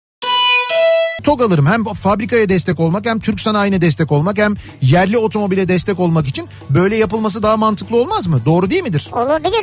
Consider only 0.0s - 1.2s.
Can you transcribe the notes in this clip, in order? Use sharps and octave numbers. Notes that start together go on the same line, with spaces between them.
B4
E5